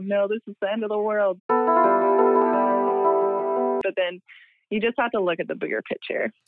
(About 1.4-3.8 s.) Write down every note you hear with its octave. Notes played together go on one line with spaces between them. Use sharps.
B3 A4
E4
F4
G3 G4
G3
B3 A4
E4
G4
G3
D5
G3
B3
E4
G3
G3
B3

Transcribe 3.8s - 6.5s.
But then you just have to look at the bigger picture.